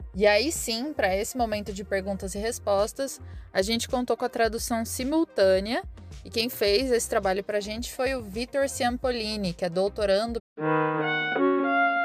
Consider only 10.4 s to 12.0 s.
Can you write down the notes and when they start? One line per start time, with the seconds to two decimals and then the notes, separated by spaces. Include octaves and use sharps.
10.60 D#3 B4
11.04 F#5
11.37 C#4 F#4
11.66 F5